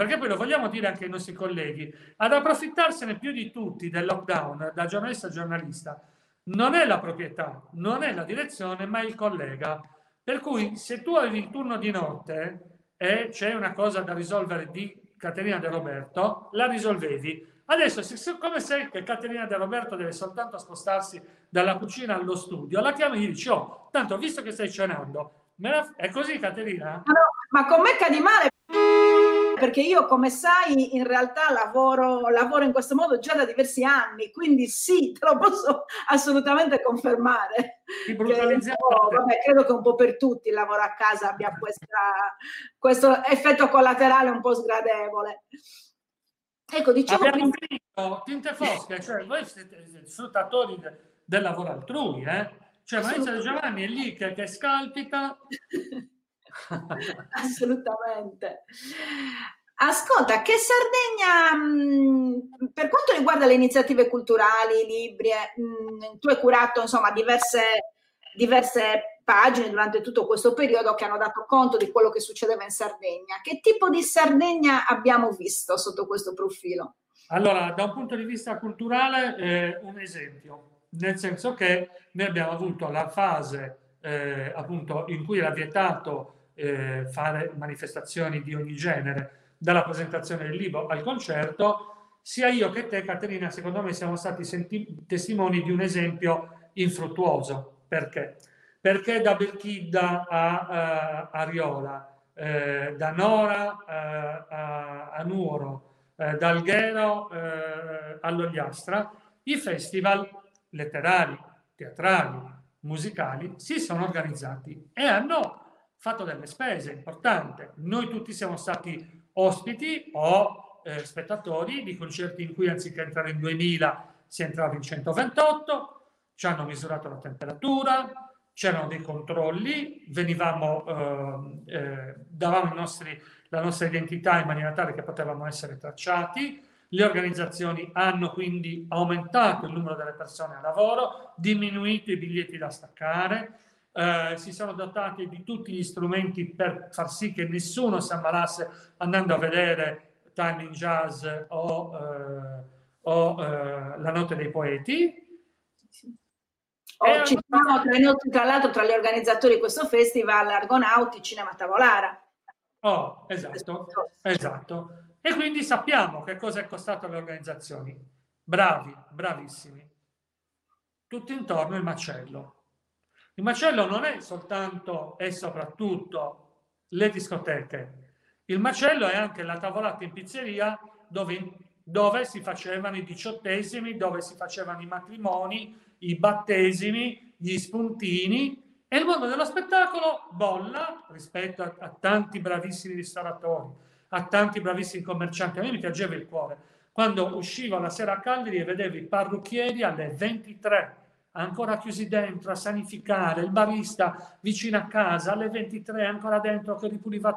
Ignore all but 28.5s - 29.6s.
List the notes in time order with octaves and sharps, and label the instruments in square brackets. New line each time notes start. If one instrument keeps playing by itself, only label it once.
[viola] E4 G#4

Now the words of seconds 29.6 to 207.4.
perché io, come sai, in realtà lavoro, lavoro, in questo modo già da diversi anni, quindi sì, te lo posso assolutamente confermare. Che, vabbè, credo che un po' per tutti il lavoro a casa abbia questa, questo effetto collaterale un po' sgradevole. Ecco, diciamo Abbiamo tinte fosche, cioè voi siete sfruttatori del lavoro altrui, eh? Cioè Maurizio Giovanni è lì che, che scalpita Assolutamente. Ascolta, che Sardegna, mh, per quanto riguarda le iniziative culturali, libri, mh, tu hai curato insomma diverse, diverse pagine durante tutto questo periodo che hanno dato conto di quello che succedeva in Sardegna. Che tipo di Sardegna abbiamo visto sotto questo profilo? Allora, da un punto di vista culturale, eh, un esempio, nel senso che noi abbiamo avuto la fase eh, appunto in cui era vietato eh, fare manifestazioni di ogni genere, dalla presentazione del libro al concerto, sia io che te, Caterina, secondo me siamo stati senti- testimoni di un esempio infruttuoso. Perché? Perché da Belchidda a uh, Ariola, eh, da Nora uh, a, a Nuoro, eh, da Alghero eh, all'Ogliastra, i festival letterari, teatrali, musicali si sono organizzati e hanno fatto delle spese importanti. Noi tutti siamo stati ospiti o eh, spettatori di concerti in cui anziché entrare in 2000 si entrava in 128, ci hanno misurato la temperatura, c'erano dei controlli, venivamo, eh, eh, davamo nostri, la nostra identità in maniera tale che potevamo essere tracciati. Le organizzazioni hanno quindi aumentato il numero delle persone a lavoro, diminuito i biglietti da staccare, eh, si sono dotati di tutti gli strumenti per far sì che nessuno si ammalasse andando a vedere Timing Jazz o, eh, o eh, La Notte dei Poeti. Oh, ci sono tra, tra l'altro tra gli organizzatori di questo festival Argonauti Cinema Tavolara. Oh, esatto, esatto. E quindi sappiamo che cosa è costato alle organizzazioni. Bravi, bravissimi. Tutto intorno il macello. Il macello non è soltanto e soprattutto le discoteche. Il macello è anche la tavolata in pizzeria dove, dove si facevano i diciottesimi, dove si facevano i matrimoni, i battesimi, gli spuntini e il mondo dello spettacolo bolla rispetto a, a tanti bravissimi ristoratori, a tanti bravissimi commercianti. A me mi piaceva il cuore quando uscivo la sera a Cagliari e vedevo i parrucchieri alle 23 ancora chiusi dentro a sanificare, il barista vicino a casa alle 23 ancora dentro che ripuliva